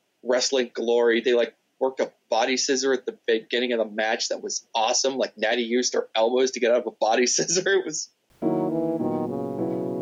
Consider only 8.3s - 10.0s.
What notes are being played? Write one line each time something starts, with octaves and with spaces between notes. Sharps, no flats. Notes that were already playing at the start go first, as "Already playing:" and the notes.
D#3 F#3 A#3 E4
E3
A#2 D#3 F#3 B3
C#3
B2 F#3 B3 E4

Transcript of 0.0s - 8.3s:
wrestling glory. They like worked a body scissor at the beginning of the match that was awesome. Like Natty used her elbows to get out of a body scissor. It was